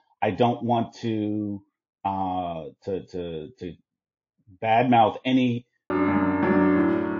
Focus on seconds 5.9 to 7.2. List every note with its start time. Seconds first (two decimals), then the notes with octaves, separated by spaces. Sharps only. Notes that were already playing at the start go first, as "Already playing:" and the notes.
Already playing: F#2 F#3 D4
6.08 F#2
6.43 F#3 D4
6.76 A2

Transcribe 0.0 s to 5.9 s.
I don't want to, uh, to, to, to badmouth any